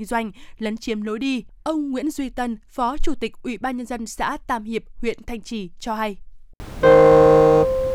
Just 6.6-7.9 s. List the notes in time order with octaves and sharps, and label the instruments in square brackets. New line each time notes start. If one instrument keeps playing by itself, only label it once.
[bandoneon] D#3 [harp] C5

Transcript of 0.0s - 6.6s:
doanh, lấn chiếm lối đi, Ông Nguyễn Duy Tân, Phó Chủ tịch Ủy ban Nhân dân xã Tam Hiệp, huyện Thanh Trì cho hay.